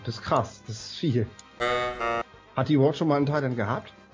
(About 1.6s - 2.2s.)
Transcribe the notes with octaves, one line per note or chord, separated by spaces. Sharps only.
B2
A#2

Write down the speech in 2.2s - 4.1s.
Hat die überhaupt schon mal einen Titan gehabt?